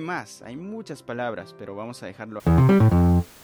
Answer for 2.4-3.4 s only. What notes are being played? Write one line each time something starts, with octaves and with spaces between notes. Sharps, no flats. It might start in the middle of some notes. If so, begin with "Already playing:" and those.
E2
C3
G3
A2
F2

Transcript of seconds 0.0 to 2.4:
más, hay muchas palabras, pero vamos a dejarlo